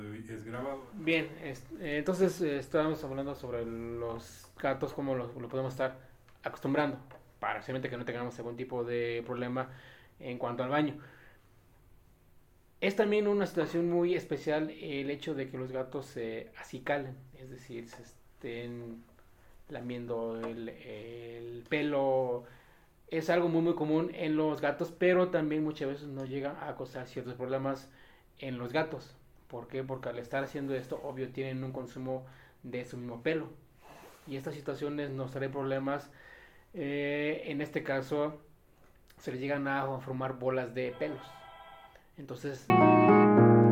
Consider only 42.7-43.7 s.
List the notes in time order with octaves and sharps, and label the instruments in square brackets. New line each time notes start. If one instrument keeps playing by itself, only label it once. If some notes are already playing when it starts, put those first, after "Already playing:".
Already playing: [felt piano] A#2 F3 G#3 [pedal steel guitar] F#4
[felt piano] D#4
G#3
A#2